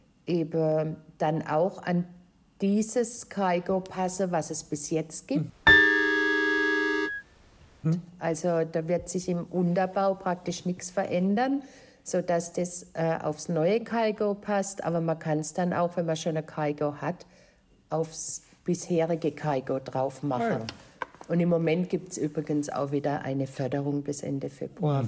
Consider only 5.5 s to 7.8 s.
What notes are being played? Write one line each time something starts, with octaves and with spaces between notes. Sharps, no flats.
D#4 G4 G#4 G#6 A6